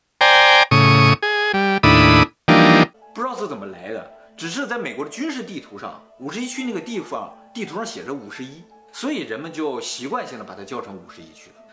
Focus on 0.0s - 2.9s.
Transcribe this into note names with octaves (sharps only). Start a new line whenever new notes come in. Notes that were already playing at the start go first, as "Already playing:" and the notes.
C5 D5 G5 G#5 A#5
A2 C#3 C#6 D#6
G#4
G3
D#2 A2 D4 E4 B5 D#6
E3 F3 G3 A#3 D4 D#4